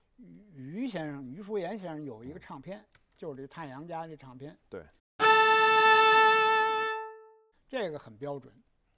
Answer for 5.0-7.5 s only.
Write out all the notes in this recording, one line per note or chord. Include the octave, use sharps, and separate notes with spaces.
A4 A5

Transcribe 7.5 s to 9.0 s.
这个很标准。